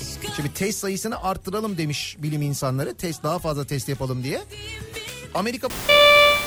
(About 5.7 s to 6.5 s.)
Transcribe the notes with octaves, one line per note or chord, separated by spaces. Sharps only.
D5